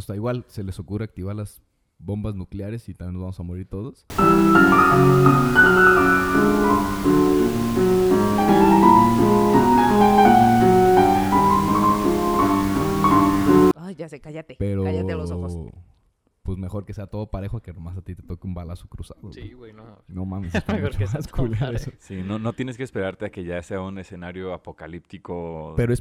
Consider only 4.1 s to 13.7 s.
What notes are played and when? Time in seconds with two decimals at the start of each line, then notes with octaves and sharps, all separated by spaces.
4.18 E3 G3 E6
4.55 F#2 F6
4.72 D6
4.79 D#6
4.91 C#3 F#3
5.26 B2 D#6
5.56 F#6
5.62 F#3 F6
5.77 E6
5.87 D#6
5.97 F#2 D6
6.33 D3 F3 G#3
6.64 B5
6.69 G2 C6
7.04 D3 F#3
7.39 A#2
7.76 F#3
8.11 G#2
8.38 G5
8.47 E3 G3 G#5
8.60 A5
8.71 A#5
8.82 A#2 B5
9.18 F3 G#3
9.53 B2 A#5
9.78 G#5
9.90 G#3
10.01 G5
10.18 G5
10.25 A#2 F#5
10.61 F#3
10.96 G2 G5
11.14 G#5
11.32 D#3 G3 B5
11.50 C6
11.67 G#2 C6
11.75 C#6
11.83 C6
12.03 F3 G#3
12.34 C6
12.39 G2 C#6
12.75 D#3 G3
13.04 C#6
13.10 G2 C6
13.46 D3 F#3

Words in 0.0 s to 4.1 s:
Está igual, se les ocurre activar las bombas nucleares y también nos vamos a morir todos.